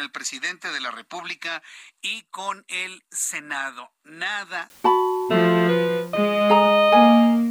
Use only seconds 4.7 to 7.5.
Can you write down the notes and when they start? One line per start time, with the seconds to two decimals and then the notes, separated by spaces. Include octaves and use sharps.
4.84 F#4 A5 B5
5.31 F3 A3
5.69 B4
6.14 G#3 D#5
6.50 G#4 A#5
6.92 A#3 A#4 G#5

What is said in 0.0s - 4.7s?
el presidente de la República y con el Senado. Nada